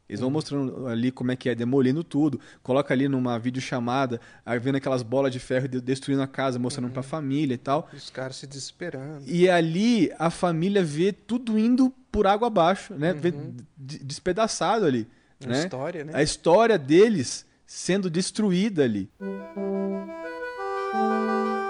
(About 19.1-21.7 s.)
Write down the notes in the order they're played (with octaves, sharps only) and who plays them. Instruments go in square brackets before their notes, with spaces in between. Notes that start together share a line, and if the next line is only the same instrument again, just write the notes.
[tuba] G3 [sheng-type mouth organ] B4
[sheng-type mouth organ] E4
[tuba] G3 [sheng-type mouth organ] E4
[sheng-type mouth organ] E4
E4
E4
B4
B4
G4
G5
[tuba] A3 [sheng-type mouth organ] G4
[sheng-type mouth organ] B4
G4
G5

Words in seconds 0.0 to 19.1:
Eles vão mostrando ali como é que é, demolindo tudo. Coloca ali numa videochamada, aí vendo aquelas bolas de ferro de- destruindo a casa, mostrando pra família e tal. Os caras se desesperando. E ali a família vê tudo indo por água abaixo, né? Vê de- despedaçado ali. A né? história, né? A história deles sendo destruída ali.